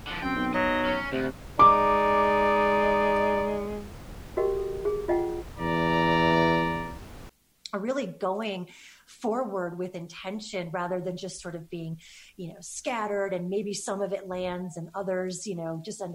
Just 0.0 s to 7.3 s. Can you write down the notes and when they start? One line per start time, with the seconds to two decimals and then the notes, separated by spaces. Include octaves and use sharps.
0.07 D3 F3
0.22 F#2 C4 G5
0.36 B1
0.54 F#3 D#5
0.85 C#4
1.12 D2 C3
1.59 G#3 D#4 D5 D6
4.37 F#4 G4 A#4 D#5 G5
4.57 A4
4.85 G#4
5.08 F4 D#5 F#5 G5
5.58 E2 E3 D5 A#5